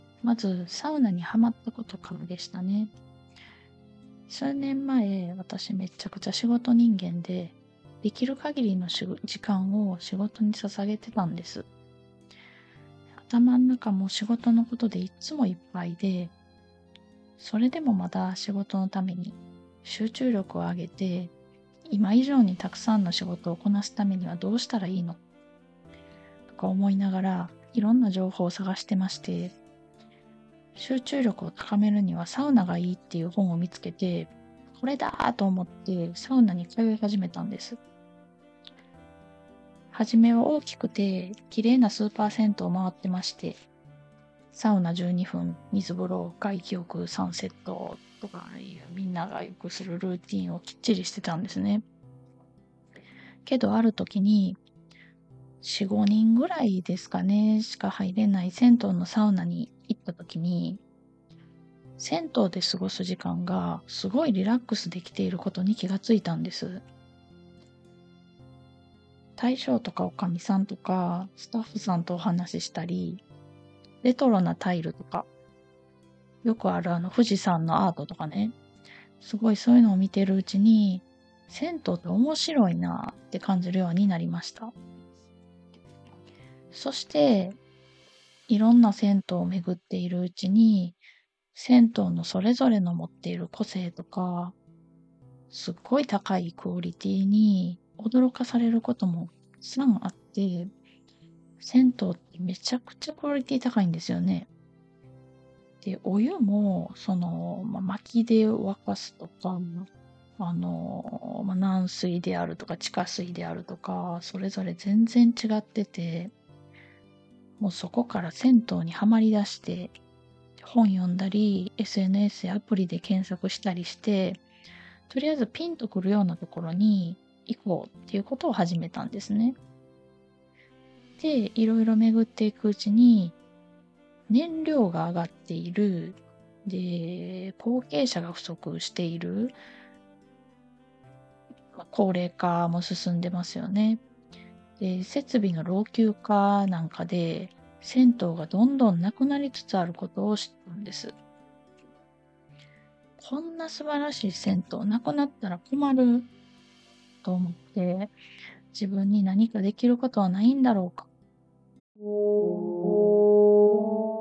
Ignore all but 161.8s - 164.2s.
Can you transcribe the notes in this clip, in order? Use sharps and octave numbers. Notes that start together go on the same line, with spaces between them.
G#3
F3
G#3
A3